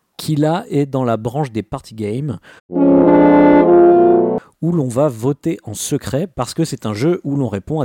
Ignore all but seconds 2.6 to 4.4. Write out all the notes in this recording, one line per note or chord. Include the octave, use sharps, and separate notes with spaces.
F2 F3 G#3 C#4
D4
F4
B2 F#3 A3